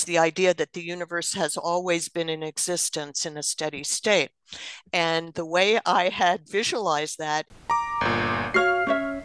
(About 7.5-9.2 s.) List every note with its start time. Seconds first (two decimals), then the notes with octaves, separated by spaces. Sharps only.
7.70 A#5 D6
8.01 G1 A#2
8.54 F#4 C#5 F5 F6 C7
8.87 C#4 C#5 E5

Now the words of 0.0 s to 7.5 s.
the idea that the universe has always been in existence in a steady state. And the way I had visualized that